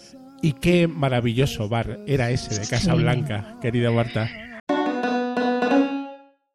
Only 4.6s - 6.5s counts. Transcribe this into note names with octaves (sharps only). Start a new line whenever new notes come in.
D4 F#4
B3
B3
B3
B3
C#4